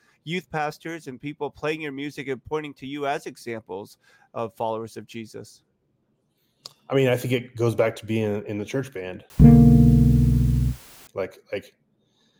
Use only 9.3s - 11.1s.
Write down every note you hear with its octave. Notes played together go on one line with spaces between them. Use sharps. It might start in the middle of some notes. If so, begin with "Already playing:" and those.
B1 D3 A#3